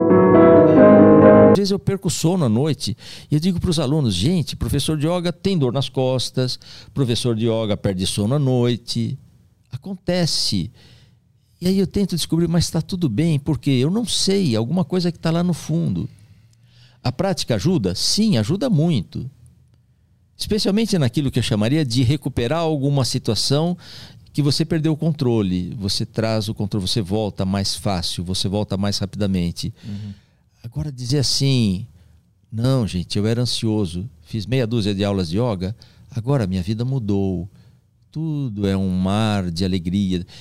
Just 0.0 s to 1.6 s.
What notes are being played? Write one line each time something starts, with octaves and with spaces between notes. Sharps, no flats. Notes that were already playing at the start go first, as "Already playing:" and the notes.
Already playing: F#3 B3 E4
F#3
B3 E4
D#3
G#3 C4
D#3
G#3 C4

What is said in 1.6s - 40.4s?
vezes eu perco sono à noite e eu digo para os alunos: gente, professor de yoga tem dor nas costas, professor de yoga perde sono à noite. Acontece. E aí eu tento descobrir, mas está tudo bem, porque eu não sei, alguma coisa que está lá no fundo. A prática ajuda? Sim, ajuda muito. Especialmente naquilo que eu chamaria de recuperar alguma situação que você perdeu o controle. Você traz o controle, você volta mais fácil, você volta mais rapidamente. Uhum. Agora, dizer assim: não, gente, eu era ansioso, fiz meia dúzia de aulas de yoga, agora minha vida mudou. Tudo é um mar de alegria.